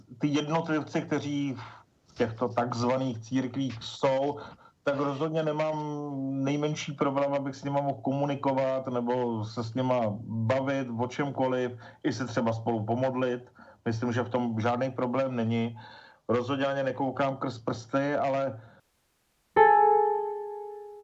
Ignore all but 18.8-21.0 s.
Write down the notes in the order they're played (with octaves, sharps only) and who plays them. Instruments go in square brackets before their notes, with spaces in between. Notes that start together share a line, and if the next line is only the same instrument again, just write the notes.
[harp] G#4 A4 G#5 A5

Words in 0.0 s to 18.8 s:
ty jednotlivci, kteří v těchto takzvaných církvích jsou, tak rozhodně nemám nejmenší problém, abych s nima mohl komunikovat nebo se s nima bavit o čemkoliv, i se třeba spolu pomodlit. Myslím, že v tom žádný problém není. Rozhodně ani nekoukám krz prsty, ale